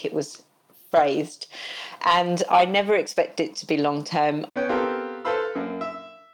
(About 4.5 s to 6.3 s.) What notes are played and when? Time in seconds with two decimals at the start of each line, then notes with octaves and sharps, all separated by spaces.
4.56 B3 C#4 G5
4.69 B3 C4 F4 G4 A4 A#4
5.25 A4 B4 C5 F5 B5 E6
5.55 F#2 A#3
5.81 E5